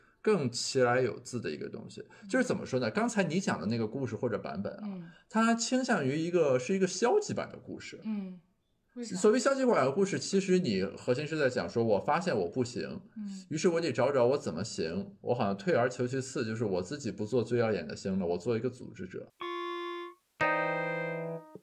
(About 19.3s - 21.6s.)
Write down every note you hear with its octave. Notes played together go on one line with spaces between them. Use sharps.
F4 C#6
E3 D#4 C5 D5 G5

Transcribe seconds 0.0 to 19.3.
更其来有自的一个东西，就是怎么说呢？刚才你讲的那个故事或者版本啊，它倾向于一个是一个消极版的故事。嗯，所谓消极版的故事，其实你核心是在讲说，我发现我不行，嗯，于是我得找找我怎么行。我好像退而求其次，就是我自己不做最耀眼的星了，我做一个组织者。